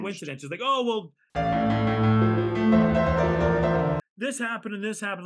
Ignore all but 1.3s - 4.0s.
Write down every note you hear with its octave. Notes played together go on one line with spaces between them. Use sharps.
A1 D5 F5
A2
A2
A2
A2
F3
F3
A3
E2 C5 E5
E2
C5 E5
E2 C5
A#4 D5
F3
E2 A#4 D5
E2
C5 E5
D3